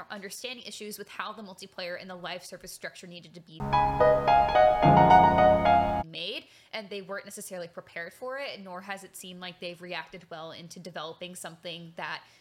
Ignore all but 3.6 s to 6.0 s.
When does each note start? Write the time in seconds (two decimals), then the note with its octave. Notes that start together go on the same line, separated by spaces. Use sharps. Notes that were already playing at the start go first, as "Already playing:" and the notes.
Already playing: C#2 C#3 G#3
3.73 G#5 B5
4.00 B4 D#5
4.28 F5 G#5
4.49 G#5
4.55 D#5 F#5
4.82 F#2 F3 G#3 F5 G#5
4.97 F#5 A#5
5.10 F#5 A#5
5.24 F#5 A#5
5.38 D#5 F#5
5.65 F5 G#5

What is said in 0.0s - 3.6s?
or understanding issues with how the multiplayer and the live service structure needed to be